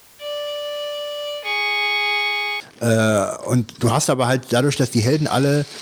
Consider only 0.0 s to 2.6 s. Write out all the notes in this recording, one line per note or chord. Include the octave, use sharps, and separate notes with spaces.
D5
G#4 C#6